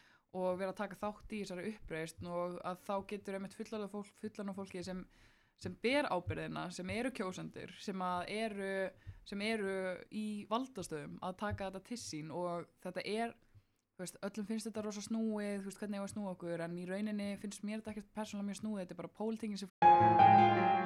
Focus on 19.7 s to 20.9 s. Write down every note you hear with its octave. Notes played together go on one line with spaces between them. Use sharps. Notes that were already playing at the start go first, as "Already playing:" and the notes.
F3 G#5
A2
G#3 G5
F4
F#3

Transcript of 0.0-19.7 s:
og vera að taka þátt í þessari uppreist og að þá getur einmitt fullorðið fólk, fullorðið fólki sem, sem ber ábyrðina, sem eru kjósendur, sem eru, sem eru í valdastöðum að taka þetta til sín og þetta er veist, öllum finnst þetta rosa snúið, þú veist, hvernig ég var snúa okkur? En í rauninni finnst mér þetta ekkert persónulega mjög snúið, þetta er bara pólitingin sem